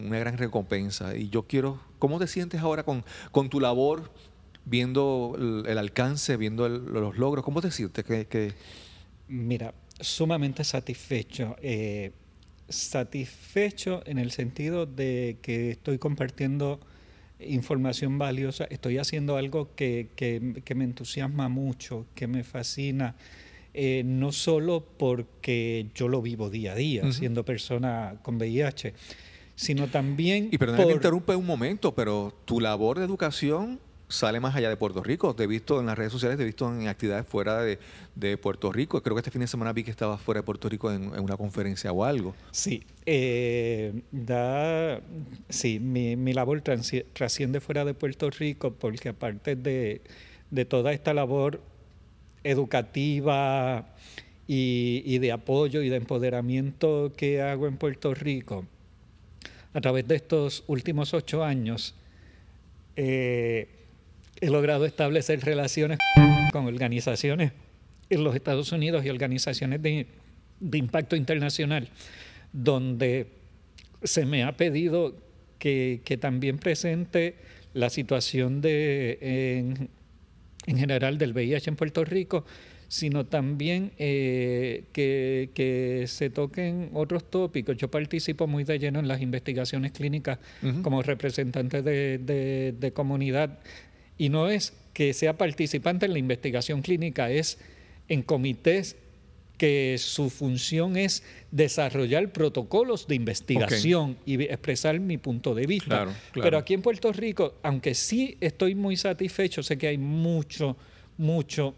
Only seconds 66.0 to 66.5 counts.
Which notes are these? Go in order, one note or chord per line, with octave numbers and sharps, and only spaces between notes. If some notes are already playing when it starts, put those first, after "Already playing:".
Already playing: G5
D3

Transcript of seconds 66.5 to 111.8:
con organizaciones en los Estados Unidos y organizaciones de, de impacto internacional, donde se me ha pedido que, que también presente la situación de, en, en general del VIH en Puerto Rico, sino también eh, que, que se toquen otros tópicos. Yo participo muy de lleno en las investigaciones clínicas como representante de, de- de comunidad y no es que sea participante en la investigación clínica, es en comités que su función es desarrollar protocolos de investigación y expresar mi punto de vista. Claro, claro. Pero aquí en Puerto Rico, aunque sí estoy muy satisfecho, sé que hay mucho, mucho,